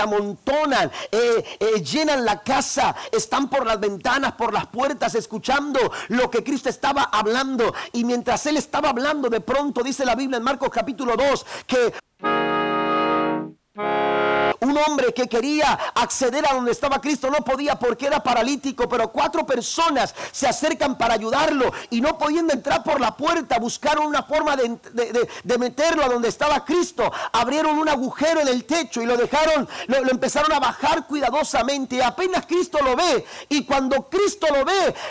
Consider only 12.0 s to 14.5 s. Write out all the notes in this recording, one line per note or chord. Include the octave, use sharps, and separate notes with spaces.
D#3 F#3 A#3 D#4 G#4
C#3 F3 G#3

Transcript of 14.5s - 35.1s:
un hombre que quería acceder a donde estaba Cristo no podía porque era paralítico pero cuatro personas se acercan para ayudarlo y no pudiendo entrar por la puerta, buscaron una forma de, meterlo a donde estaba Cristo. Abrieron un agujero en el techo y lo dejaron, lo, empezaron a bajar cuidadosamente. Y apenas Cristo lo ve, y cuando Cristo lo ve,